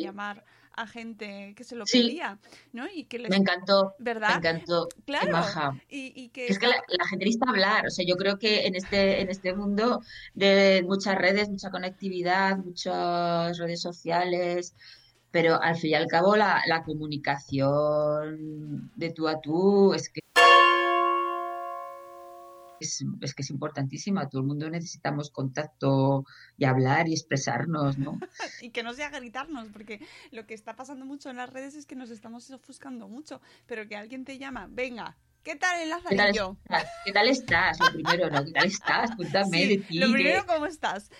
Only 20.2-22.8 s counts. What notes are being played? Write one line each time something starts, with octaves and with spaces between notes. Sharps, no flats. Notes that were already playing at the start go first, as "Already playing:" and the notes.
F4 C#5 C#6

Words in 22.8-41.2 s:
es, es que es importantísima. Todo el mundo necesitamos contacto y hablar y expresarnos, ¿no? y que no sea gritarnos, porque lo que está pasando mucho en las redes es que nos estamos ofuscando mucho, pero que alguien te llama, venga, ¿qué tal el ¿Qué tal estás? ¿Qué tal estás? Lo primero, ¿no? ¿Qué tal estás? Cuéntame Sí, de ti. lo primero, ¿cómo estás?